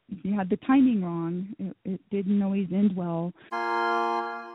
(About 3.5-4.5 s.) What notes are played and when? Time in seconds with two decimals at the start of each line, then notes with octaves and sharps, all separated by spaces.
3.52 A#3 F4 G#5 C6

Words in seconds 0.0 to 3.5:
you had the timing wrong it, it didn't always end well